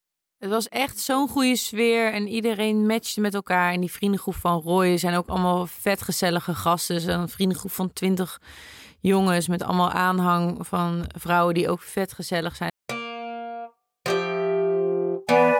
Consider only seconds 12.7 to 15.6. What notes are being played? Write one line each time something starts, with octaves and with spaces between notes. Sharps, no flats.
A#3
F3 G4 E5
E3 B3 B4 D5 G#5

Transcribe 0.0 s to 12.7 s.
Het was echt zo'n goede sfeer en iedereen matchte met elkaar. En die vriendengroep van Roy zijn ook allemaal vet gezellige gasten. Een vriendengroep van twintig jongens met allemaal aanhang van vrouwen die ook vet gezellig zijn.